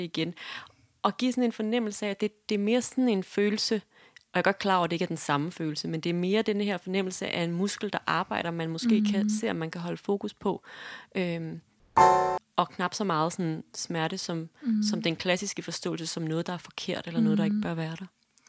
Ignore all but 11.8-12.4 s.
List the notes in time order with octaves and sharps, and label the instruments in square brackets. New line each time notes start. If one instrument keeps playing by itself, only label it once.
[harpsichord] F#2 D#3 F#3 A3 C4 [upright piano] A5 C6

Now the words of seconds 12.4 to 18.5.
og knap så meget sådan smerte som, mm. som den klassiske forståelse som noget, der er forkert, eller noget, der ikke mm. bør være der.